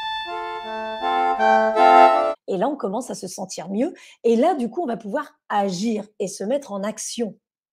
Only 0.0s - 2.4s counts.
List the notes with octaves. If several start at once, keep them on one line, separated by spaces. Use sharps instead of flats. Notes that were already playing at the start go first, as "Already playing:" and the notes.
Already playing: A5
F4 A4
A3
C4 F4 A4
A3 G5
C4 F4 A4 E5
E5
D4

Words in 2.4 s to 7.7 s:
Et là, on commence à se sentir mieux. Et là, du coup, on va pouvoir agir et se mettre en action.